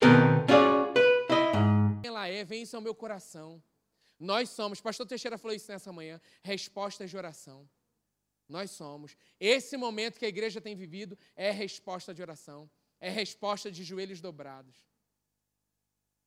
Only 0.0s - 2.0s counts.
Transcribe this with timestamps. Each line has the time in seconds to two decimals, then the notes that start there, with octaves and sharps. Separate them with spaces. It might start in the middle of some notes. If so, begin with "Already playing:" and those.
0.02 B2 D#3 B3 C4 A4 A#4
0.48 C#4 F4 F#4 G#4 D5
0.96 B4
1.30 E4 D#5
1.53 G#2